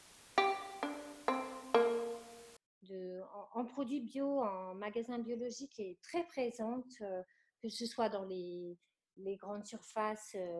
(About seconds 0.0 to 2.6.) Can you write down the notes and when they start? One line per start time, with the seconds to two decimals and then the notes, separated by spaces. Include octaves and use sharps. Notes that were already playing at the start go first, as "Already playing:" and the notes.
0.38 G4
0.83 D4
1.28 C4
1.74 A#3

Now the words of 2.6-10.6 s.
de, en, produits bio, en magasins biologiques est très présente, que ce soit dans les, grandes surfaces